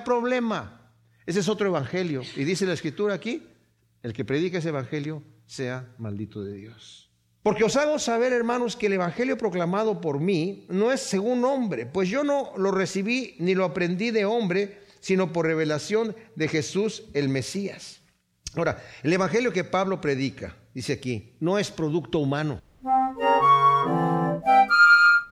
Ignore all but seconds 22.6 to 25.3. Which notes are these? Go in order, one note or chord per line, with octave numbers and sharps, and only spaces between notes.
C4
C4 C#4 G#4 A#4 C#5 A#5
C#3 G#4 A#4 C#6
D3 E3 F3 C4 E4 D5
G#3 C4 B4 E5 G5
D6 D#6 F6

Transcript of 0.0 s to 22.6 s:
problema. Ese es otro evangelio. Y dice la escritura aquí, el que predica ese evangelio sea maldito de Dios. Porque os hago saber, hermanos, que el evangelio proclamado por mí no es según hombre, pues yo no lo recibí ni lo aprendí de hombre, sino por revelación de Jesús el Mesías. Ahora, el evangelio que Pablo predica, dice aquí, no es producto humano.